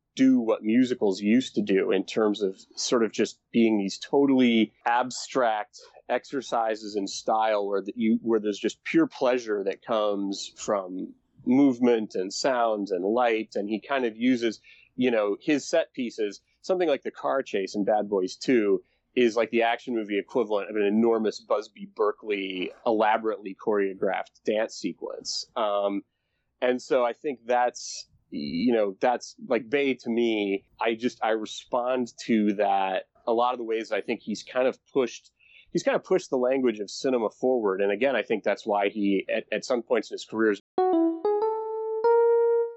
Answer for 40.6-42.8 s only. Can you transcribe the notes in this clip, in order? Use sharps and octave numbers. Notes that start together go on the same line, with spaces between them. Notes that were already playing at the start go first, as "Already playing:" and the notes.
F#4
E4
G#4
A4
A#4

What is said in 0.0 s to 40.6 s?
do what musicals used to do in terms of sort of just being these totally abstract exercises in style where that you where there's just pure pleasure that comes from movement and sound and light and he kind of uses you know his set pieces something like the car chase in Bad Boys 2 is like the action movie equivalent of an enormous Busby Berkeley elaborately choreographed dance sequence. Um, and so I think that's, you know, that's like Bay to me. I just, I respond to that a lot of the ways I think he's kind of pushed he's kind of pushed the language of cinema forward. And again, I think that's why he, at, at, some points in his career, has